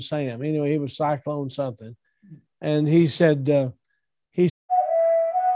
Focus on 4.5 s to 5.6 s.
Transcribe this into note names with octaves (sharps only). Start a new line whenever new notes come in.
F#5
D#5
E5
F#5